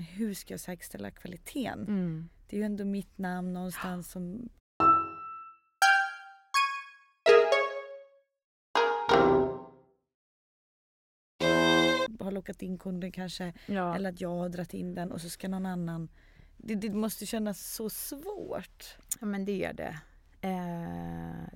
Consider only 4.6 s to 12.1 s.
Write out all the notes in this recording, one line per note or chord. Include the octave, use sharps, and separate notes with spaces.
E6
G5 F6 G6 G#6
C#6 G#6 D#7
G#4 A#4 E5
C#5
G#4 A#4
B1 E2 C3 E3 C4 A#4
E2 C5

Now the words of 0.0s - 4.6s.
hur ska jag säkerställa kvaliteten? Mm. Det är ju ändå mitt namn någonstans som